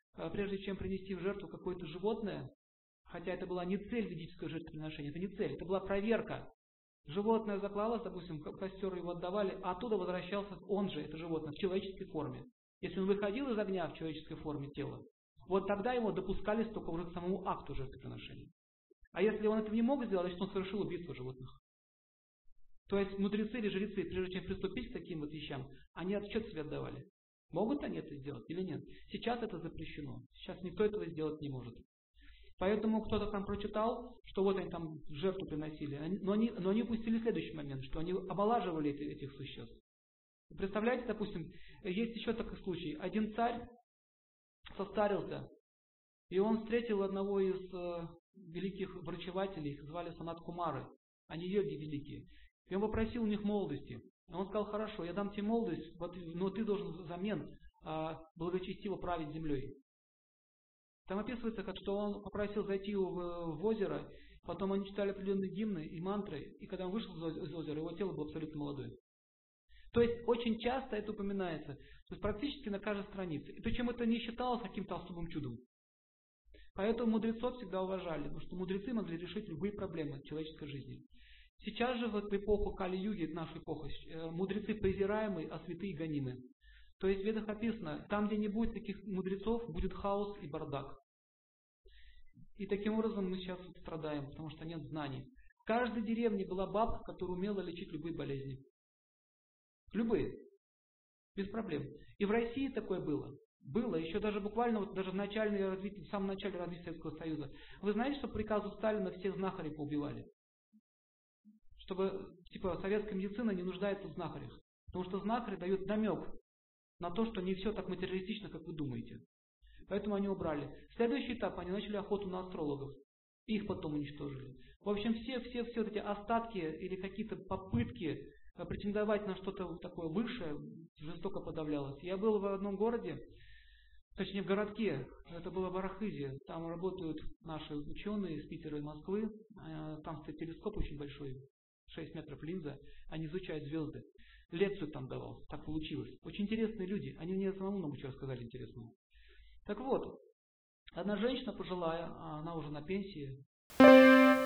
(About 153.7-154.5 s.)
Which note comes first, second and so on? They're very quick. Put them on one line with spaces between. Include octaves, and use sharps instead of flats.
C4 D5 C5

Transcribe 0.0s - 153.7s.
э, прежде чем принести в жертву какое-то животное, хотя это была не цель ведического жертвоприношения, это не цель, это была проверка. Животное заклалось, допустим, костер его отдавали, а оттуда возвращался он же, это животное, в человеческой форме. Если он выходил из огня в человеческой форме тела, вот тогда его допускали только уже к самому акту жертвоприношения. А если он этого не мог сделать, значит он совершил убийство животных. То есть мудрецы или жрецы, прежде чем приступить к таким вот вещам, они отчет себе отдавали. Могут они это сделать или нет? Сейчас это запрещено. Сейчас никто этого сделать не может. Поэтому кто-то там прочитал, что вот они там жертву приносили, но они, но они упустили следующий момент, что они омолаживали эти, этих существ. Представляете, допустим, есть еще такой случай. Один царь состарился, и он встретил одного из э, великих врачевателей, их звали Санат Кумары. Они йоги великие. И он попросил у них молодости. И он сказал, хорошо, я дам тебе молодость, но ты должен взамен а, благочестиво править землей. Там описывается, как, что он попросил зайти в, в озеро, потом они читали определенные гимны и мантры, и когда он вышел из озера, его тело было абсолютно молодое. То есть очень часто это упоминается, то есть практически на каждой странице. И причем это не считалось каким-то особым чудом. Поэтому мудрецов всегда уважали, потому что мудрецы могли решить любые проблемы человеческой жизни. Сейчас же, в эпоху Кали-Юги, нашу эпоху, э, мудрецы презираемы, а святые гонимы. То есть в Ведах описано, там, где не будет таких мудрецов, будет хаос и бардак. И таким образом мы сейчас страдаем, потому что нет знаний. В каждой деревне была бабка, которая умела лечить любые болезни. Любые. Без проблем. И в России такое было. Было, еще даже буквально, вот даже в начальной развитии, в самом начале развития Советского Союза. Вы знаете, что по приказу Сталина всех знахарей поубивали? Чтобы, типа, советская медицина не нуждается в знахарях. Потому что знахари дают намек на то, что не все так материалистично, как вы думаете. Поэтому они убрали. Следующий этап, они начали охоту на астрологов. Их потом уничтожили. В общем, все, все, все эти остатки или какие-то попытки претендовать на что-то такое высшее жестоко подавлялось. Я был в одном городе, точнее в городке, это было в Арахизе, там работают наши ученые из Питера и Москвы, э, там стоит телескоп очень большой, 6 метров линза, они изучают звезды. Лекцию там давал, так получилось. Очень интересные люди, они мне самому много чего рассказали интересного. Так вот, одна женщина пожилая, она уже на пенсии,